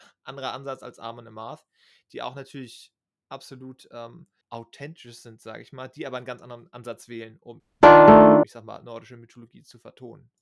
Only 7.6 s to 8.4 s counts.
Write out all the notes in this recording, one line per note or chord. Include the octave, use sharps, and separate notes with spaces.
D#3 D4 F4
A3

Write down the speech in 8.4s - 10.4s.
ich sag mal, nordische Mythologie zu vertonen.